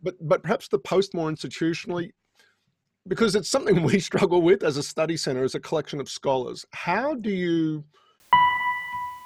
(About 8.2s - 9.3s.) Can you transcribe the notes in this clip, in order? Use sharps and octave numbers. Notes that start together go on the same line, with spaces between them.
B5